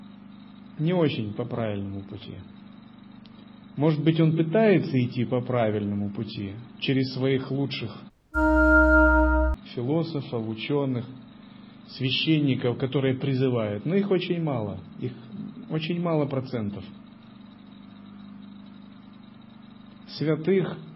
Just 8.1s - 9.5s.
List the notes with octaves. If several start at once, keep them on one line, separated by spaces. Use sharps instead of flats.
B1 D#4 F6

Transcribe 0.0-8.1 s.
не очень по правильному пути. Может быть, он пытается идти по правильному пути, через своих лучших